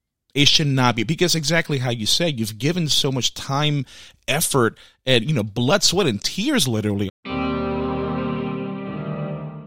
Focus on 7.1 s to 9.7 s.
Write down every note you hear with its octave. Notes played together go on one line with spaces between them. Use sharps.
D#2 B2 G3 C4
D2 D#3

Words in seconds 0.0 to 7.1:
It should not be because exactly how you said, you've given so much time, effort, and, you know, blood, sweat, and tears, literally.